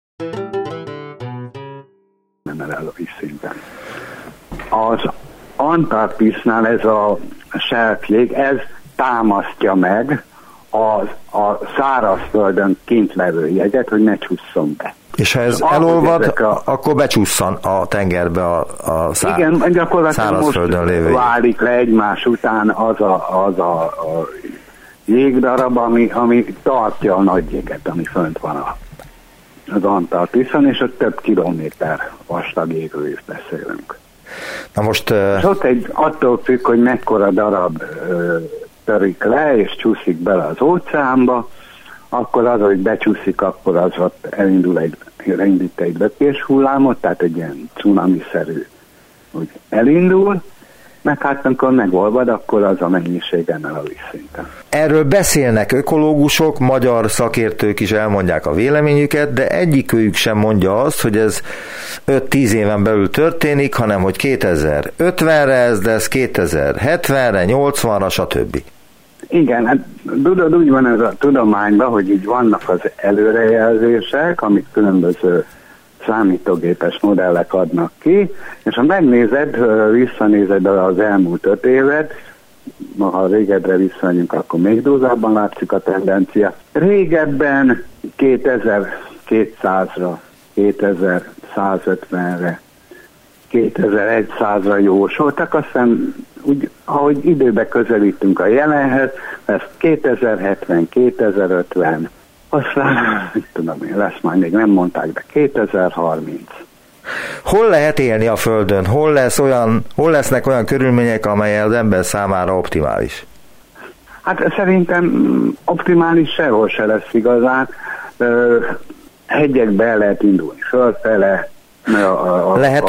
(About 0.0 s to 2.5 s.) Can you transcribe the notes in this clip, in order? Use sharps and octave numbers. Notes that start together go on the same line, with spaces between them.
E3
A3
G3
G3
D3
E3
D3
B2
C#3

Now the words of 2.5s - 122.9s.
emel el a vízszinten. Az Antarktisznál ez a selfjég, ez támasztja meg a, a szárazföldön kint levő jeget, hogy ne csusszon be. És ha ez elolvad, a... akkor becsusszan a tengerbe a, a szá... Igen, gyakorlatilag most lévő válik le egymás után az a, az a, a jégdarab, ami, ami tartja a nagy jéget, ami fönt van a, az Antarktiszon, és ott több kilométer vastag jégről is beszélünk. Na most... És ott egy, attól függ, hogy mekkora darab törik le, és csúszik bele az óceánba, akkor az, hogy becsúszik, akkor az ott elindul egy, elindít egy lökés hullámot, tehát egy ilyen cunami-szerű, hogy elindul, meg hát amikor megolvad, akkor az a mennyiség emel a vízszinten. Erről beszélnek ökológusok, magyar szakértők is elmondják a véleményüket, de egyikőjük sem mondja azt, hogy ez 5-10 éven belül történik, hanem hogy 2050-re ez lesz, 2070-re, 80-ra, stb. Igen, hát tudod, úgy van ez a tudományban, hogy így vannak az előrejelzések, amik különböző számítógépes modellek adnak ki, és ha megnézed, visszanézed az elmúlt öt évet, ha régedre visszanyunk, akkor még dúzában látszik a tendencia. Régebben 2200-ra, 2150-re, 2100-ra jósoltak, aztán úgy, ahogy időbe közelítünk a jelenhez, lesz 2070, 2050, aztán, mit tudom én, lesz majd, még nem mondták, de 2030. Hol lehet élni a Földön? Hol, lesz olyan, hol lesznek olyan körülmények, amelyek az ember számára optimális? Hát szerintem optimális sehol se lesz igazán. Hegyekbe el lehet indulni fölfele, a, a, lehet,